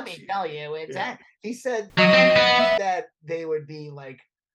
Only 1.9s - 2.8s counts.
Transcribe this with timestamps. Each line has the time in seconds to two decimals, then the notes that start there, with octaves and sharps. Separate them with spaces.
1.98 F#3 D#5
2.14 C4
2.36 B3
2.59 E5